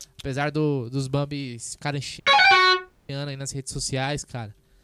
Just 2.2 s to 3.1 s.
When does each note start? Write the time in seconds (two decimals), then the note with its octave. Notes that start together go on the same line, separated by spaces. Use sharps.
2.28 C#5
2.33 G#5
2.39 F#5
2.45 G5
2.51 F#4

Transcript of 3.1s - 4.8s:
aí nas redes sociais, cara.